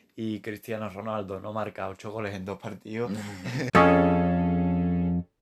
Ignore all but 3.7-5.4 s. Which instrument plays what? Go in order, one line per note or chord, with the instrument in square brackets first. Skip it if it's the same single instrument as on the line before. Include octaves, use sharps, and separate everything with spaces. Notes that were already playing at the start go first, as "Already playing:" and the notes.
[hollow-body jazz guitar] F2 [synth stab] C#4 G#4 A4